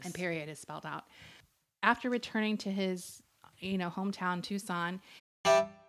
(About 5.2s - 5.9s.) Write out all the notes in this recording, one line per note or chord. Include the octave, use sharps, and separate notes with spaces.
G3 D4 G4 E5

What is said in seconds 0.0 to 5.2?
And period is spelled out. After returning to his, you know, hometown Tucson,